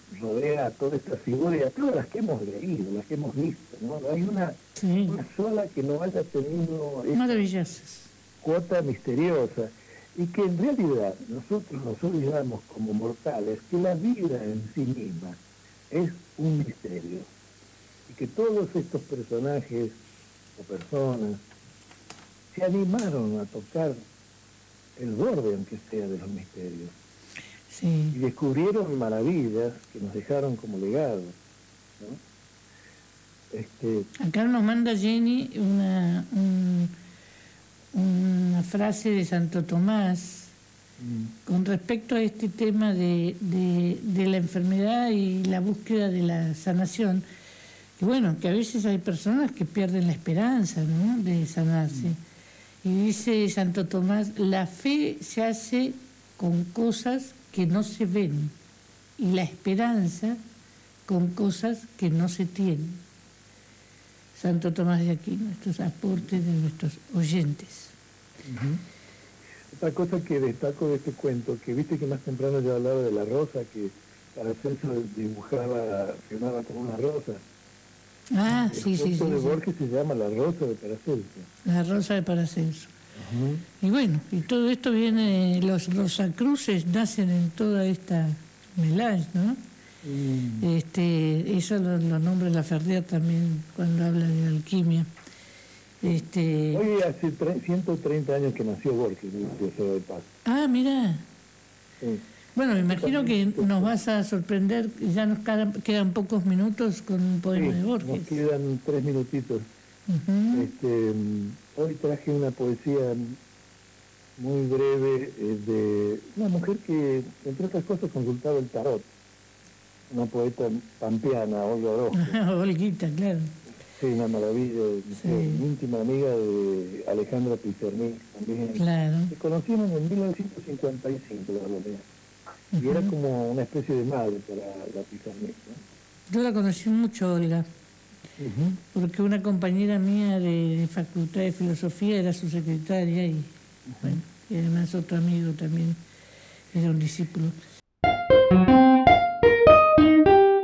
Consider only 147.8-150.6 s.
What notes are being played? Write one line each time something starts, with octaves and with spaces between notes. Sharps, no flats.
F5
C5
F#3
C4
F5
A#4
D#5
D#4
G4